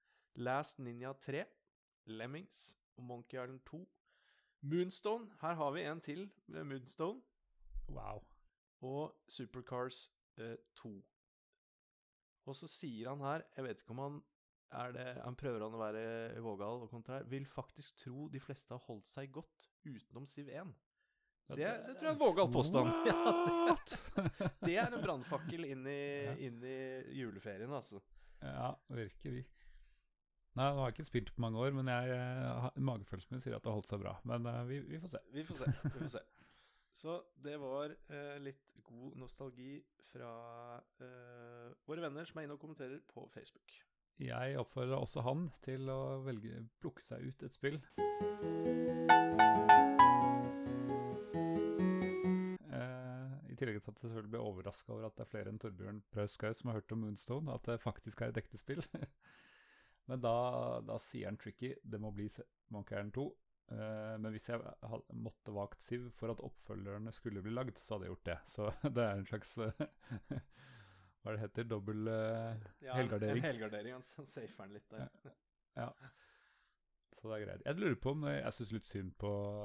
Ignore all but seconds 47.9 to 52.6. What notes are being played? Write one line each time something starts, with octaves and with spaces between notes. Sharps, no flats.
G#4
G#3
E3
B3
E3
G#3 F#5 A5
A2
F#5 A5
G#3
F#5 A5
C#4
B2 G#5 B5
C#4
C#4
B2
G#4
G#3
E3
G#3
F#3
F#4
F#3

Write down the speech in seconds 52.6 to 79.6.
Eh, I tillegg til at jeg selvfølgelig blir overraska over at det er flere enn Torbjørn Prauskaug som har hørt om Moonstone, at det faktisk er et ekte spill. men da, da sier han tricky, det må bli Monkeren 2. Eh, men hvis jeg måtte valgt Siv for at oppfølgerne skulle bli lagd, så hadde jeg gjort det. Så det er en slags eh, Hva er det heter? Dobbel eh, Ja, helgardering. En helgardering, han, han safer den litt der. Ja. Så det er greit. Jeg lurer på om jeg syns litt synd på